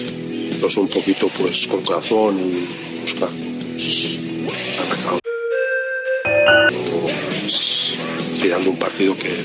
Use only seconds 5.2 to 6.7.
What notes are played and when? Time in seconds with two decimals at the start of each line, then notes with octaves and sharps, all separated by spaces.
5.25 A#4
5.50 C5
6.05 C5
6.25 D5 D#7
6.46 F#6 F7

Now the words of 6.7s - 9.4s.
tirando un partido que,